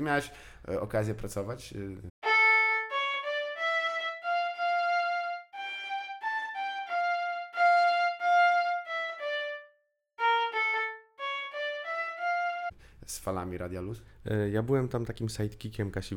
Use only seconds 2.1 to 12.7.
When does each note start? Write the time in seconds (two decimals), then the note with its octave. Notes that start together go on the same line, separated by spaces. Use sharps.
2.25 A4
2.91 C#5
3.24 D5
3.57 E5
4.23 F5
4.56 F5
5.56 G5
6.21 A5
6.56 G5
6.88 F5
7.55 F5
8.21 F5
8.87 E5
9.20 D5
10.19 A#4
10.53 A4
11.19 C#5
11.52 D5
11.85 E5
12.18 F5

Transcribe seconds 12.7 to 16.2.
z falami Radia Luz? Ja byłem tam takim sidekickiem Kasi